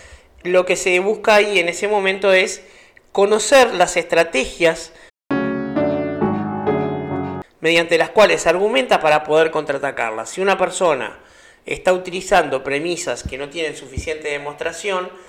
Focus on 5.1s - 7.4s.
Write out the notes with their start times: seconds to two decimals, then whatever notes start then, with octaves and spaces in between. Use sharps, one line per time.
5.31 D2 C#3 F#3 C#4
5.76 F#2 D3 A3 D4
6.21 G#1 G#2 F#3 F#4
6.67 F#2 D3 A3 G#4
7.11 F#2 C#3 F#3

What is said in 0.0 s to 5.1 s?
lo que se busca ahí en ese momento es conocer las estrategias